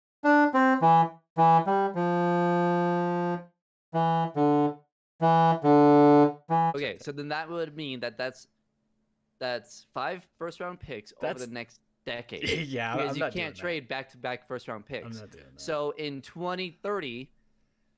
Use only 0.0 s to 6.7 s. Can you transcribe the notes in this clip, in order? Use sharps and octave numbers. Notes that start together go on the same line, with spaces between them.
D4
C4
E3
E3
G3
F3
E3
D3
E3
D3
E3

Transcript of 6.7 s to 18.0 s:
Okay, so then that would mean that that's that's five first round picks That's- over the next decade. yeah, because I'm you can't trade back to back first round picks. I'm not doing that. So in 2030,